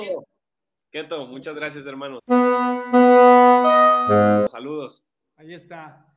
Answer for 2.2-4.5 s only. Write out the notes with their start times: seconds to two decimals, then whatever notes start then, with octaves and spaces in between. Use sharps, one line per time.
2.30 B3
2.93 B3
3.65 D#5
4.09 G#2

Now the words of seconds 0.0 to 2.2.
Keto. Keto, muchas gracias, hermano.